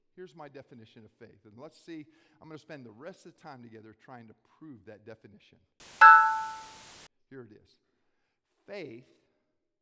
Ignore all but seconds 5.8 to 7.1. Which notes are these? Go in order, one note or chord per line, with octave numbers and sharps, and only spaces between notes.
A5 E6 F#6 G#6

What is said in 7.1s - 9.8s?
Here it is faith